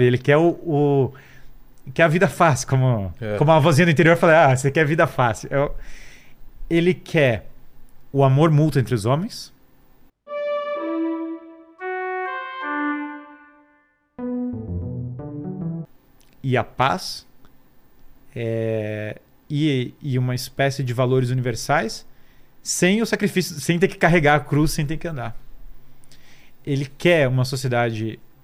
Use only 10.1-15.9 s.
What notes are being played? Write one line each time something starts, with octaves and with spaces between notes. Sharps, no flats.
D5
E4
F#4
C5
D4
B3
A2
F2
B2
D3
F#3
E3